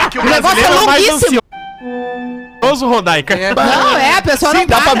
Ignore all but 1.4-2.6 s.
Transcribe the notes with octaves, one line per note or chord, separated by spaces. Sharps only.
G5
B3 A5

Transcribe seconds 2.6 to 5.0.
ansioso, Rodaica. É, Não, é, a pessoa Sim, não dá pra para.